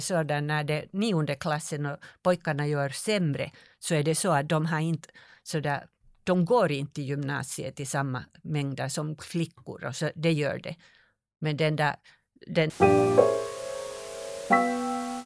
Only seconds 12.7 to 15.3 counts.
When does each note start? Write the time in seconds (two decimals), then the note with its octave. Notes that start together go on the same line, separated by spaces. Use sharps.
12.80 A#1 G2 A#2 G4 D5 D#7
13.17 G#4 A#4 C5 C#5 E5
14.50 B3 F5 G5 C#6 E6 B6